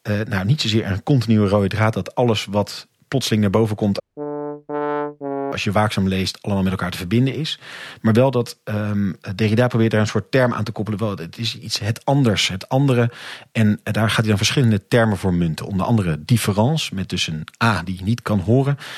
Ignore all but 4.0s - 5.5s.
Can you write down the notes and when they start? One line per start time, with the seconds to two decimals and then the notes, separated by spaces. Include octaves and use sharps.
4.17 D3
4.69 D3
5.22 C#3